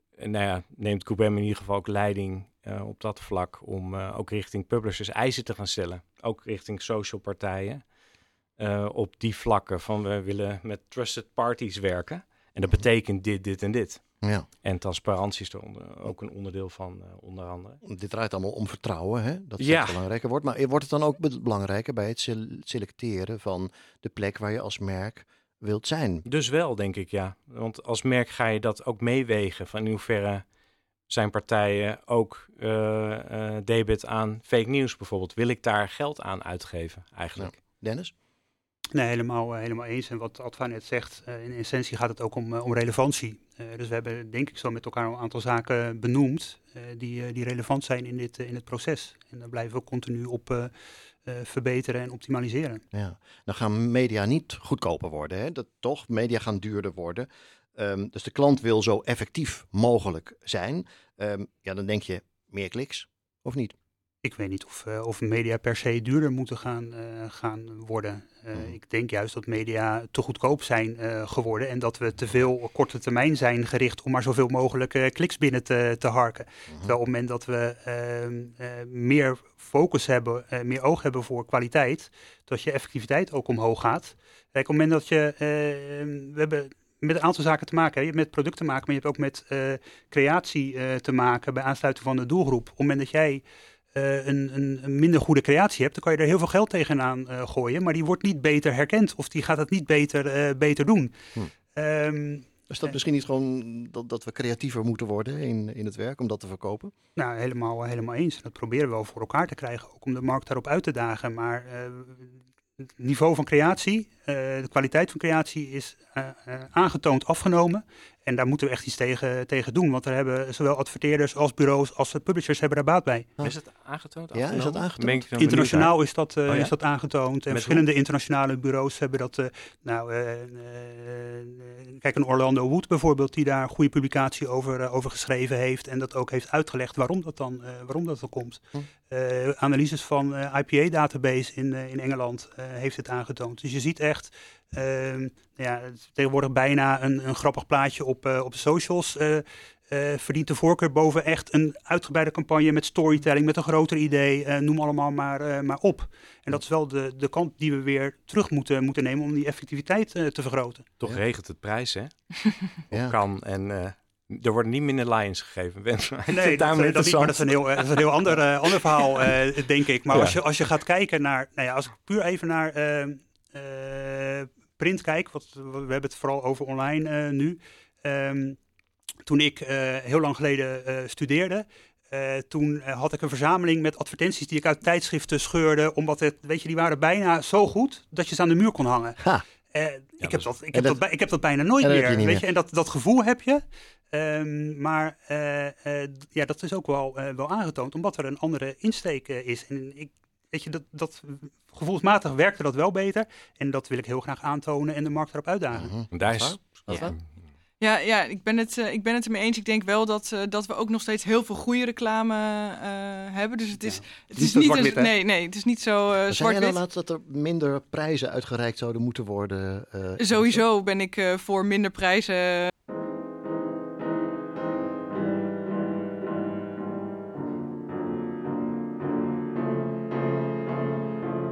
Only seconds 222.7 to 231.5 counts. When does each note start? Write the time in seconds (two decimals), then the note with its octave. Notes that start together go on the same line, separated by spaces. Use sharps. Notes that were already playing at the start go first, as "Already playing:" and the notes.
222.88 E3 G#3 C4 D#4
223.44 E3 G#3 C4 D#4
223.99 E3 G#3 C4 D#4
224.55 E3 G#3 C4 D#4
225.11 G#2 E3 G3
225.66 G#2 E3 G3
226.22 G#2 E3 G3
226.77 G#2 E3 G3
227.33 F2 D3 F#3 A#3
227.89 F2 D3 F#3 A#3
228.44 F2 D3 F#3 A#3
229.00 F2 D3 F#3 A#3
229.55 C#3 F3 A3
230.11 C#3 F3 A3
230.67 C#3 F3 A3
231.22 C#3 F3 A3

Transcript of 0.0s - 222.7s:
nou ja, neemt Coupem in ieder geval ook leiding uh, op dat vlak om uh, ook richting publishers eisen te gaan stellen. Ook richting social partijen. Uh, op die vlakken van we willen met trusted parties werken. En dat betekent dit, dit en dit. Ja. En transparantie is er onder, ook een onderdeel van, onder andere. Dit draait allemaal om vertrouwen, hè? dat ja. belangrijker wordt. Maar wordt het dan ook belangrijker bij het selecteren van de plek waar je als merk wilt zijn? Dus wel, denk ik, ja. Want als merk ga je dat ook meewegen. Van in hoeverre zijn partijen ook uh, debit aan fake news bijvoorbeeld. Wil ik daar geld aan uitgeven eigenlijk? Dennis? Nee, helemaal, uh, helemaal eens. En wat Adva net zegt, in essentie gaat het ook om, om relevantie. dus we hebben denk ik zo met elkaar een aantal zaken benoemd die, die relevant zijn in, dit, in het proces. En daar blijven we continu op verbeteren en optimaliseren. Ja, dan gaan media niet goedkoper worden. Hè? Dat toch, media gaan duurder worden. Um, dus de klant wil zo effectief mogelijk zijn. Um, ja, dan denk je meer kliks of niet? Ik weet niet of, uh, of media per se duurder moeten gaan, uh, gaan worden. Uh, hmm. Ik denk juist dat media te goedkoop zijn geworden en dat we te veel op korte termijn zijn gericht om maar zoveel mogelijk kliks binnen te, te harken. Hmm. Terwijl op het moment dat we ehm, meer focus hebben, meer oog hebben voor kwaliteit, dat je effectiviteit ook omhoog gaat. Kijk, op het moment dat je, we hebben met een aantal zaken te maken. Hè. Je hebt met producten te maken, maar je hebt ook met creatie te maken bij aansluiting van de doelgroep. Op het moment dat jij uh, een, een, een, minder goede creatie hebt, dan kan je er heel veel geld tegenaan gooien, maar die wordt niet beter herkend of die gaat het niet beter, beter doen. Hm. Um, is dat misschien niet gewoon dat, dat we creatiever moeten worden in, in het werk om dat te verkopen? Nou, helemaal, helemaal eens. Dat proberen we wel voor elkaar te krijgen, ook om de markt daarop uit te dagen. Maar het niveau van creatie, uh, de kwaliteit van creatie is uh, uh, aangetoond afgenomen. En daar moeten we echt iets tegen, tegen doen. Want daar hebben zowel adverteerders als bureaus als publishers hebben daar baat bij. Is het aangetoond? Ja, is dat aangetoond? Internationaal is dat, oh, ja? is dat aangetoond. En verschillende internationale bureaus hebben dat. nou, kijk, een Orlando Wood bijvoorbeeld, die daar een goede publicatie over, over geschreven heeft. En dat ook heeft uitgelegd waarom dat dan, waarom dat dan komt. Hm. analyses van IPA-database in, in Engeland heeft het aangetoond. Dus je ziet echt uh, ja, tegenwoordig bijna een, een grappig plaatje op, uh, op de socials. Uh, verdient de voorkeur boven echt een uitgebreide campagne met storytelling, met een groter idee. noem allemaal maar, maar op. En dat is wel de, de kant die we weer terug moeten, moeten nemen om die effectiviteit te vergroten. Toch ja. regelt het prijs, hè? ja. Kan en er worden niet minder lions gegeven. nee, dat, dat, niet, maar dat is een heel, dat is een heel ander, uh, ander verhaal, uh, denk ik. Maar ja. als, je, als je gaat kijken naar, nou ja, als ik puur even naar uh, print kijk, wat, we hebben het vooral over online nu. Um, toen ik heel lang geleden studeerde, uh, toen uh, had ik een verzameling met advertenties die ik uit tijdschriften scheurde. Omdat het, weet je, die waren bijna zo goed dat je ze aan de muur kon hangen. Uh, ja, ik, heb dat, ik, heb dat, ik heb dat bijna nooit meer. Weet meer. je, en dat, dat gevoel heb je. Um, maar ja, dat is ook wel, wel aangetoond, omdat er een andere insteek is. En ik, weet je, dat, dat gevoelsmatig werkte dat wel beter. En dat wil ik heel graag aantonen en de markt erop uitdagen. Mm -hmm. Daar is, ja. Ja, ja ik, ben het, uh, ik ben het ermee eens. Ik denk wel dat, uh, dat we ook nog steeds heel veel goede reclame uh, hebben. Dus het is, ja. het is niet, niet nee, nee, het is niet zo uh, zwart-wit. Zijn nou laat dat er minder prijzen uitgereikt zouden moeten worden? Sowieso ben ik voor minder prijzen